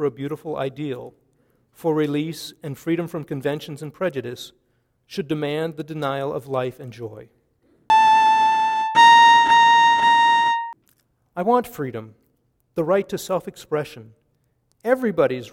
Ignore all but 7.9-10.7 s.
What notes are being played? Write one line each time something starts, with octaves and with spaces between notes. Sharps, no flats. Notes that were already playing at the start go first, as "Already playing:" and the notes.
Already playing: A5
A#5
A#5
A#5